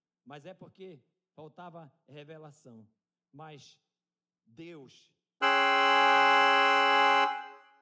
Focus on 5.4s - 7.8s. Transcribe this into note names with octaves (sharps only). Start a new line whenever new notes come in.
C#4 G#4 G5 C6 E6 F#6